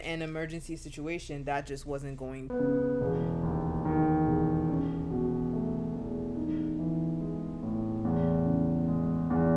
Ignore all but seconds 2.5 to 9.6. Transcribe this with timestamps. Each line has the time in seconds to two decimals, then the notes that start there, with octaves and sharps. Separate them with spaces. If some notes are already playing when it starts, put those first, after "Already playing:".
Already playing: B3
2.59 C#3
3.01 E1
3.43 D#2
3.85 D#3
4.26 E1
4.69 C#4
5.10 B2
5.53 A3
5.94 E2
6.37 D#4
6.79 E3
7.21 G#3
7.63 A2
8.05 E2
8.46 C#3
8.88 G#3
9.30 E2